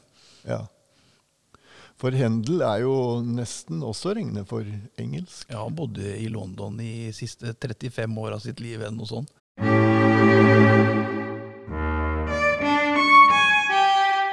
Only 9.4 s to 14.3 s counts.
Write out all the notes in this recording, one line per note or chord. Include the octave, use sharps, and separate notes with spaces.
A2 C#4 G4
D#2
D5
D4
C#6
G#5
G4